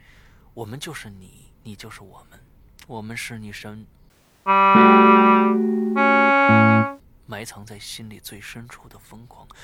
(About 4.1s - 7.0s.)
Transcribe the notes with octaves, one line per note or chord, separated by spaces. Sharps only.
G3
A3 F#4 G4
C#4
A2